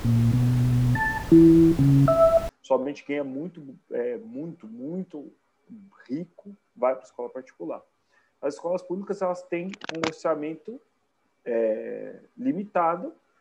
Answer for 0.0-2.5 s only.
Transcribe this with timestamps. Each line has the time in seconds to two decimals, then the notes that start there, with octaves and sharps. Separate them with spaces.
0.04 A#2
0.33 B2
0.95 A5
1.32 E3
1.79 C#3
2.08 E5